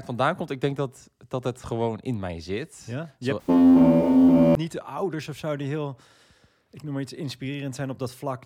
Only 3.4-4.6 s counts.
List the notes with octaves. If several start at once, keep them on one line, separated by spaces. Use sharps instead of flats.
F2
E2
F2
E2